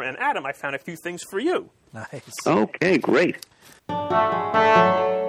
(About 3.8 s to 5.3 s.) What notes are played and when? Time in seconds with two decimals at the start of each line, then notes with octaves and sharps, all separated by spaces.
3.89 D4
4.10 A3 F#4
4.32 G#3
4.54 A3 D4
4.75 F#3
4.97 A3